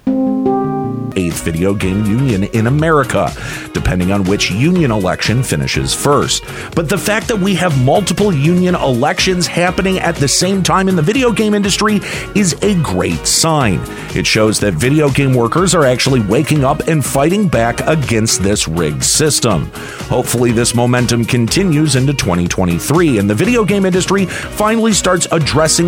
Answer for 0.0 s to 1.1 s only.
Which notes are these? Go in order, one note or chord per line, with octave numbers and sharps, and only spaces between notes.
G#3 C4
G#3
D3 G4
D3
A#2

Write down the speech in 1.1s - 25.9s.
eighth video game union in America, depending on which union election finishes first. But the fact that we have multiple union elections happening at the same time in the video game industry is a great sign. It shows that video game workers are actually waking up and fighting back against this rigged system. Hopefully, this momentum continues into 2023 and the video game industry finally starts addressing